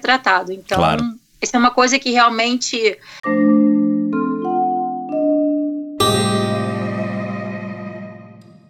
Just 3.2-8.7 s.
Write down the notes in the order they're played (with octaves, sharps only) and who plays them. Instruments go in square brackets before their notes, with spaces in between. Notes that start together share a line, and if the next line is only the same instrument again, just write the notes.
[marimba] F3 A3 D4 C5 D6 A#6
C4 A4 C6 F6
F4 F#5
D4 D#5
[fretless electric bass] A2 C3 G#3 [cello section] F3 G3 D#5 [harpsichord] G4